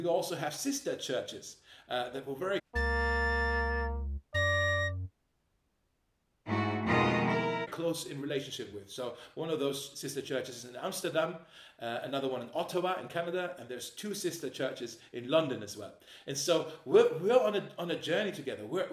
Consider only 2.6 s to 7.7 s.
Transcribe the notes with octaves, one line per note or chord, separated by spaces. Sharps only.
C#2 A#3 A6
F#2 D5 A#6
G#2 A3 E4 F#4
F2 B2 D#3 G#3 F4 D#5
E4 A#4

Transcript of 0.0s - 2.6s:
we also have sister churches uh, that we're very